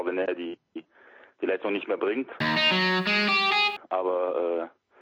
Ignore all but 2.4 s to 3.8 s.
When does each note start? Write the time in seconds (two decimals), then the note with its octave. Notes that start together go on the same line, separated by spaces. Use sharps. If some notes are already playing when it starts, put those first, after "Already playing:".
2.41 D#2
2.57 D#4
2.71 F#3
3.07 G#3
3.29 G4
3.52 G#4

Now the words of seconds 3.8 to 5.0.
Aber äh,